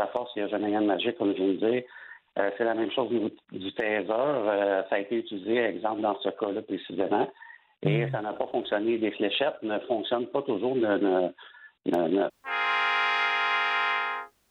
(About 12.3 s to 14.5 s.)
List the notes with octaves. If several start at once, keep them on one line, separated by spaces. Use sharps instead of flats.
C4 F4 G#4 A#4